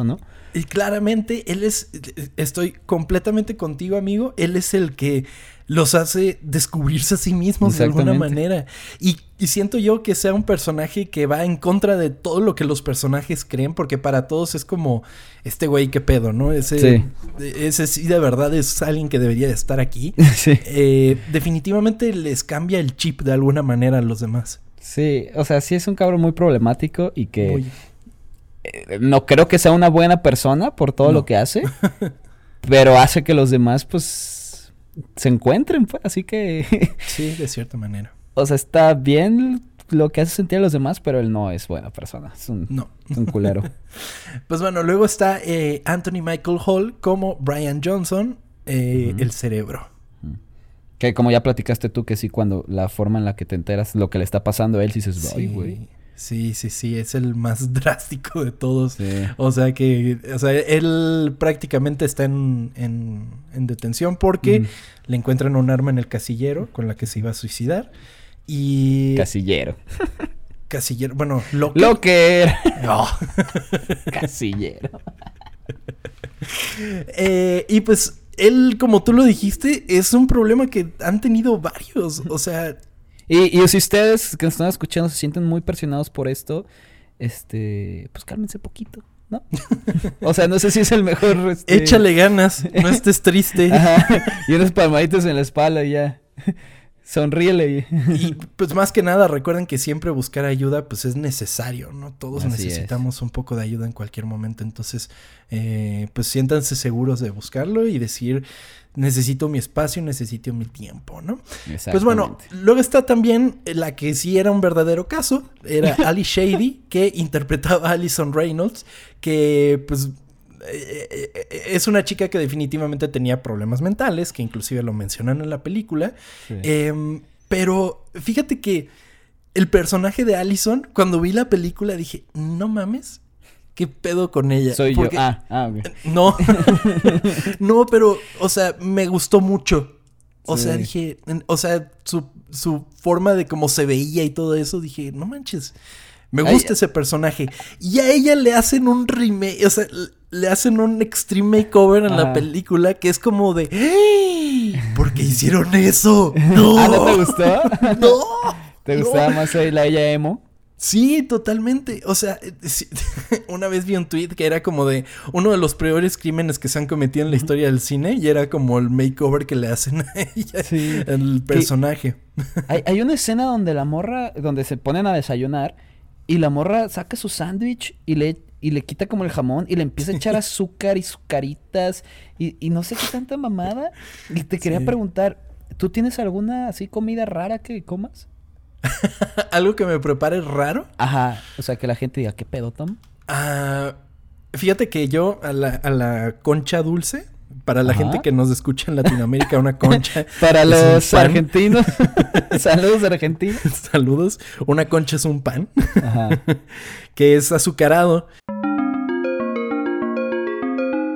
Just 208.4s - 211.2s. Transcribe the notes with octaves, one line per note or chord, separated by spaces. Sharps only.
G#3
D4
C4
C4
F4
C5
A#3
A#4
D4
F4
A#3
C5
F4
G#4
C4
C5
D#4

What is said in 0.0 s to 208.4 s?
no. Y claramente él es, estoy completamente contigo, amigo, él es el que los hace descubrirse a sí mismos de alguna manera. Y, y siento yo que sea un personaje que va en contra de todo lo que los personajes creen, porque para todos es como, este güey, qué pedo, ¿no? Ese Sí. ese sí de verdad es alguien que debería de estar aquí. sí. Eh, definitivamente les cambia el chip de alguna manera a los demás. Sí, o sea, sí es un cabrón muy problemático y que eh, no creo que sea una buena persona por todo No. lo que hace, pero hace que los demás pues se encuentren, pues, así que sí, de cierta manera. o sea, está bien lo que hace sentir a los demás, pero él no es buena persona, es un, No. es un culero. Pues bueno, luego está eh, Anthony Michael Hall como Brian Johnson, eh, el cerebro. que como ya platicaste tú que sí cuando la forma en la que te enteras lo que le está pasando a él sí dices, "Ay, güey." Sí, sí, sí, es el más drástico de todos. Sí. O sea que, o sea, él prácticamente está en, en, en detención porque Ujú. le encuentran un arma en el casillero con la que se iba a suicidar. Y Casillero. casillero, bueno, lo Lo que era. No. Casillero. Eh, y pues él, como tú lo dijiste, es un problema que han tenido varios. O sea, Y, y si ustedes que nos están escuchando se sienten muy presionados por esto, este, pues cálmense poquito, ¿no? o sea, no sé si es el mejor. este- échale ganas, no estés triste. Ajá, y unos palmaditos en la espalda y ya. Sonríele. y- pues más que nada, recuerden que siempre buscar ayuda pues es necesario, ¿no? Todos Así necesitamos un poco de ayuda en cualquier momento, entonces eh, pues siéntanse seguros de buscarlo y decir necesito mi espacio, necesito mi tiempo, ¿no? Pues bueno, luego está también la que sí era un verdadero caso, era Ali Shady, que interpretaba a Alison Reynolds, que pues es una chica que definitivamente tenía problemas mentales, que inclusive lo mencionan en la película. Sí. Em, pero fíjate que el personaje de Allison, cuando vi la película, dije, no mames, ¿qué pedo con ella? Soy Porque- yo. Ah, ah, ok. No, no, pero, o sea, me gustó mucho. O Sí. sea, dije, o sea, su, su forma de cómo se veía y todo eso, dije, no manches, me Ay, gusta ese personaje. Y a ella le hacen un remake, o sea, le hacen un extreme makeover en la película que es como de, ¡Ah! ¿por qué hicieron eso? No. Ah, ¿no te gustó? No. ¿Te no. gustaba más ahí la ella emo? Sí, totalmente. O sea, eh, una vez vi un tweet que era como de uno de los peores crímenes que se han cometido en la historia del cine y era como el makeover que le hacen a ella, Sí. el personaje. Hay, hay una escena donde la morra, donde se ponen a desayunar y la morra saca su sándwich y le, y le quita como el jamón y le empieza a echar azúcar y sucaritas y, y no sé qué tanta mamada. Y te quería Sí. preguntar, ¿tú tienes alguna así comida rara que comas? Algo que me prepare raro. Ajá, o sea, que la gente diga, ¿qué pedo, Tom? Ah, fíjate que yo a la, a la concha dulce, para la Ajá. gente que nos escucha en Latinoamérica, una concha. Para los argentinos, saludos argentinos. Saludos. Una concha es un pan. Ajá. que es azucarado.